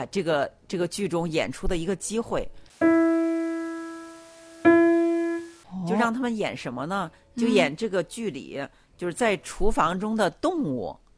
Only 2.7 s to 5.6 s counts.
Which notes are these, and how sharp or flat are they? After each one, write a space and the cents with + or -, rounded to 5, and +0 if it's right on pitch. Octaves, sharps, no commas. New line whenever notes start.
E4 +0
E4 +35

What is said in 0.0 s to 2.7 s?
啊这个这个剧中演出的一个机会，